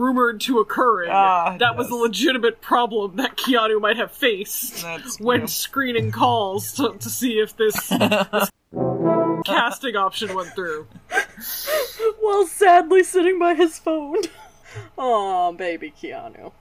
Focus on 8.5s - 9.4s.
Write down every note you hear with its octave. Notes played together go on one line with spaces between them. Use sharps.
E2 C3 F#3
E3 A3 E4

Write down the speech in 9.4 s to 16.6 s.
casting option went through. While sadly sitting by his phone. Aw, baby Keanu.